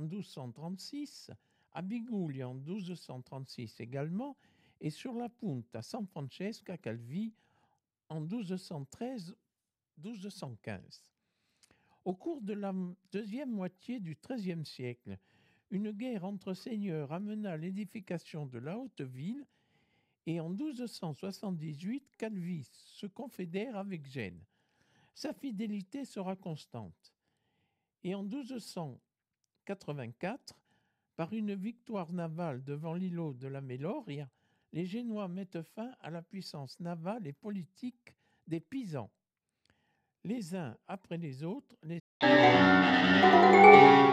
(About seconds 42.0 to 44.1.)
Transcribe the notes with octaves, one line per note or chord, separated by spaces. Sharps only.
C3 D4 D5
B2 D4 D5
F#4 F#5
F#2
F2
F2
F#2
G2
F#4 F#5
F4 F5
F#4 F#5
G4 G5
G#4 G#5
C#3 G4 G5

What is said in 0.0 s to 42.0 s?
1236, à Biguglia en 1236 également, et sur la Punta San Francesco à Calvi en 1213-1215. Au cours de la deuxième moitié du XIIIe siècle, une guerre entre seigneurs amena l'édification de la haute ville et en 1278, Calvis se confédère avec Gênes. Sa fidélité sera constante. Et en 1284, par une victoire navale devant l'îlot de la Méloria, les Génois mettent fin à la puissance navale et politique des Pisans. Les uns après les autres, les